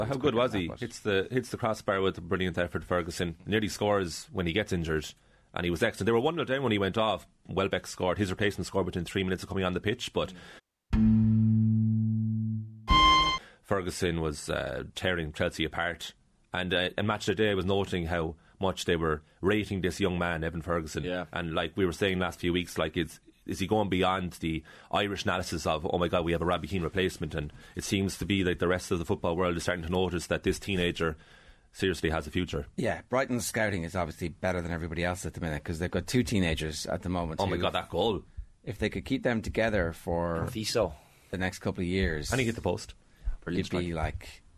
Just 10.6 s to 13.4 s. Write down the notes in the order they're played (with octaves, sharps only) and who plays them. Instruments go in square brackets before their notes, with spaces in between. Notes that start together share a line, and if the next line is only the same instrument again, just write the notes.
[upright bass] A2
[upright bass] D#3 [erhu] C6